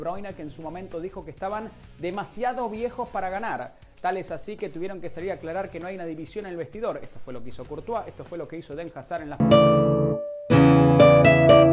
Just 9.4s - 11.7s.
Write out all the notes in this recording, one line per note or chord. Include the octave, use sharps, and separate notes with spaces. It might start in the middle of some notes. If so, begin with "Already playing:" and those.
Already playing: D2 C#3 E3 A3
D5
E2 C#3 E3 B3
D5
E5
D5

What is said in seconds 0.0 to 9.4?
Bruyne, que en su momento dijo que estaban demasiado viejos para ganar. Tal es así que tuvieron que salir a aclarar que no hay una división en el vestidor. Esto fue lo que hizo Courtois, esto fue lo que hizo Den Hazard en las